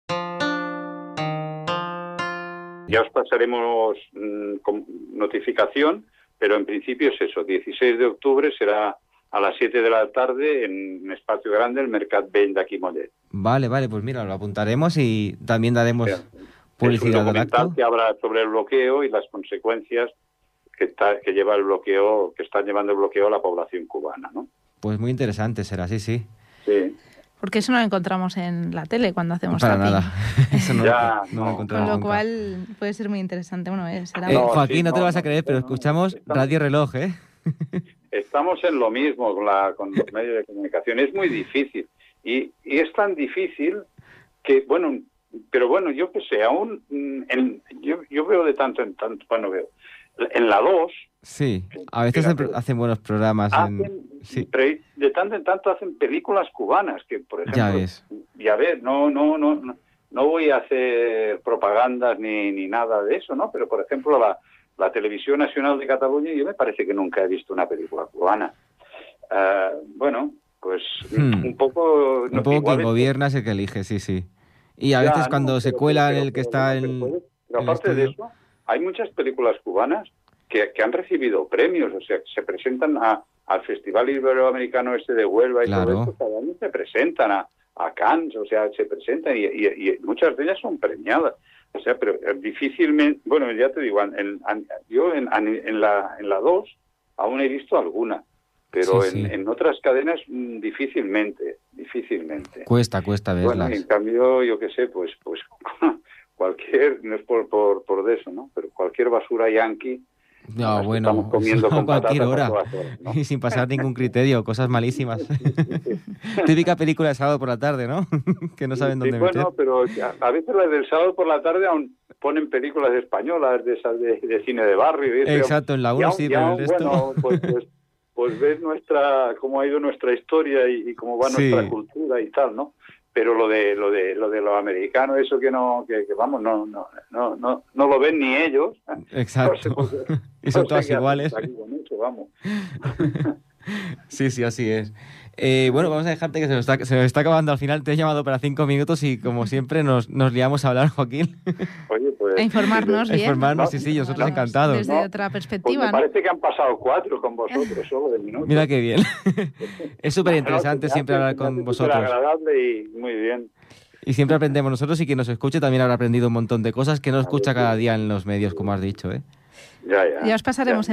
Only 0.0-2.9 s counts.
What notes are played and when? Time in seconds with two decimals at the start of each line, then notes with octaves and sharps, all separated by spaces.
0.09 F3
0.40 D4
1.17 D#3
1.67 F3
2.19 F4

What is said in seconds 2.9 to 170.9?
ya os pasaremos mm, con notificación, pero en principio es eso, 16 de octubre será a las 7 de la tarde en un espacio grande, el Mercat Vell de aquí Mollet. Vale, vale, pues mira, lo apuntaremos y también daremos Es un publicidad al documental acto. que habla sobre el bloqueo y las consecuencias que, está, que lleva el bloqueo, que están llevando el bloqueo a la población cubana, ¿no? Pues muy interesante será, sí, sí. Sí. Porque eso no lo encontramos en la tele cuando hacemos Para zapping. nada. Eso no, Ya, no lo no. encontramos Con lo nunca. cual puede ser muy interesante. Bueno, eh, será Eh, No, Joaquín, sí, no te no, lo vas a no, creer, pero escuchamos estamos- Radio Reloj, ¿eh? Estamos en lo mismo con, la, con los medios de comunicación. Es muy difícil. Y, y es tan difícil que, bueno, pero bueno, yo que sé, aún, mm, en- yo, yo veo de tanto en tanto, bueno, veo, en la 2, Sí, a veces Fíjate. hacen- buenos programas. en- hacen, Sí, pre- de tanto en tanto hacen películas cubanas, que por ejemplo, ya ves. y a ver, no, no, no, no, no voy a hacer propagandas ni, ni nada de eso, ¿no? Pero por ejemplo, la, la Televisión Nacional de Cataluña, yo me parece que nunca he visto una película cubana. Ah, bueno, pues Hmm. un poco... Un poco quien es- gobierna es el que elige, sí, sí. Y a Ya, veces no, cuando se pero- cuela en pero- el que pero- está pero en... Pero el aparte de eso, hay muchas películas cubanas que, que han recibido premios, o sea, que se presentan a- al Festival Iberoamericano este de Huelva y Claro. todo esto, cada año se presentan a, a Cannes, o sea, se presentan y, y- y muchas de ellas son premiadas. O sea, pero eh, difícilmente, bueno, ya te digo, en, en- yo en, en la en la 2 aún he visto alguna, pero Sí, en, sí. en otras cadenas mm, difícilmente, difícilmente. Cuesta, cuesta Bueno, verlas. en cambio, yo qué sé, pues, pues cualquier, no es por, por, por de eso, ¿no? Pero cualquier basura yankee, No, bueno, estamos comiendo con cualquier hora. todas horas, ¿no? Y sin pasar ningún criterio, cosas malísimas. Típica película de sábado por la tarde, ¿no? que no saben Sí, dónde meter. bueno, pero a veces las del sábado por la tarde aún ponen películas españolas de esas de, de cine de barrio. Exacto, en la y 1 aún- sí, pero el resto... Bueno, pues, pues, pues ves nuestra, cómo ha ido nuestra historia y, y cómo va Sí. nuestra cultura y tal, ¿no? Pero lo de lo de lo de los americanos, eso que no, que, que vamos, no, no, no, no, no lo ven ni ellos. Exacto. No sé qué- y son no todas iguales. aquí con eso, vamos. Sí, sí, así es. Eh, bueno, vamos a dejarte que se nos, está, se nos está acabando al final. Te he llamado para cinco minutos y como siempre nos, nos liamos a hablar, Joaquín. Oye, pues. A informarnos A bien. informarnos, sí, sí, nosotros encantados. Desde ¿no? otra Pues perspectiva, ¿no? parece que han pasado cuatro con vosotros, solo de minutos. Mira qué bien. es súper interesante siempre hablar con vosotros. agradable y muy bien. Y siempre aprendemos nosotros y quien nos escuche también habrá aprendido un montón de cosas que no escucha cada día en los medios, como has dicho, ¿eh? Ya, ya. Ya os pasaremos ya.